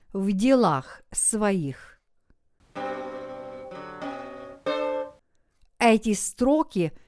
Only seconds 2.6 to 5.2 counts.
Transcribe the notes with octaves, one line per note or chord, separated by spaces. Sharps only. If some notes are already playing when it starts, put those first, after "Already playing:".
G2 B2 C4
D3 F#3
B2 C#4 D#5
D4 A4 C5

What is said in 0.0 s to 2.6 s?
в делах своих.